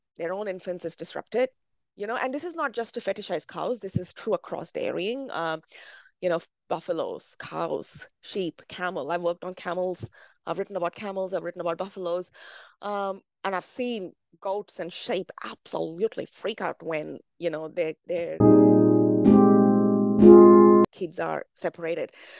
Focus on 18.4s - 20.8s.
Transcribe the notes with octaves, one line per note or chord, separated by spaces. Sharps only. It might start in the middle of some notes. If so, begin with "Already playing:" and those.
Already playing: A#2 G3 C4 D#4 G#4
G#3 C4 G4
G#3 C4 F4 G#4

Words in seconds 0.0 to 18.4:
their own infants is disrupted. You know, and this is not just to fetishize cows. This is true across dairying. Um, you know, buffaloes, cows, sheep, camel. I've worked on camels. I've written about camels. I've written about buffaloes. Um, and I've seen goats and sheep absolutely freak out when, you know, their, their